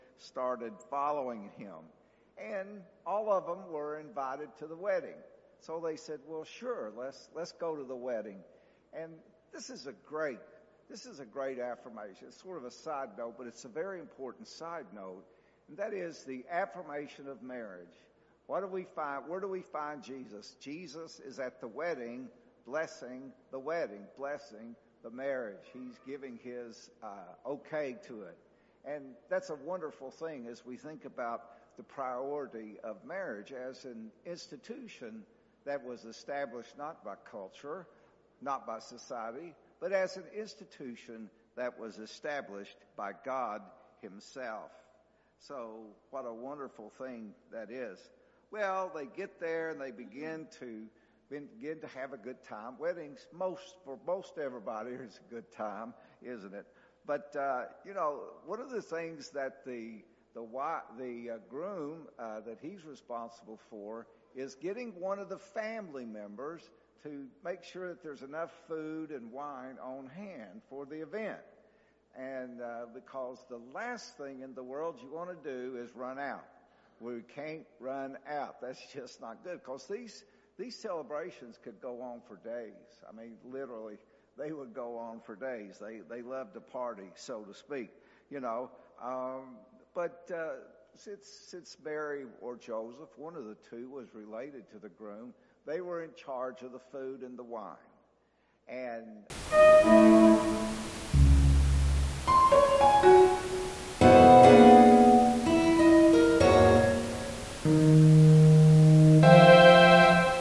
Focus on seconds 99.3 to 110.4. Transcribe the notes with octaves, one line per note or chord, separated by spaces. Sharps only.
D#5
A3 E4
C#2
C6
C#5
G#5
F#4
B2 B3 E4 A4 C5 F#5
A#3 B3 D4 G#4 F5 F#5
E4
D#5
A#4
E2 G#2 B2 A#3 F#4 C#5
D#3
F3 C5 E5 G5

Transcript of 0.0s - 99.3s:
started following him. And all of them were invited to the wedding. So they said, well, sure, let's, let's go to the wedding. And this is a great this is a great affirmation. It's sort of a side note, but it's a very important side note. And that is the affirmation of marriage. What do we find? Where do we find Jesus? Jesus is at the wedding, blessing the wedding, blessing the marriage. He's giving his uh, okay to it. And that's a wonderful thing as we think about the priority of marriage as an institution that was established not by culture, not by society, but as an institution that was established by God himself. So what a wonderful thing that is. Well, they get there and they begin to begin to have a good time. Weddings, most for most everybody, is a good time, isn't it? But uh, you know, one of the things that the the the uh, groom uh, that he's responsible for is getting one of the family members to make sure that there's enough food and wine on hand for the event. And uh, because the last thing in the world you want to do is run out. We can't run out. That's just not good because these these celebrations could go on for days. I mean, literally, they would go on for days. They they loved to party, so to speak. You know, um, but uh, since since Mary or Joseph, one of the two, was related to the groom, they were in charge of the food and the wine. And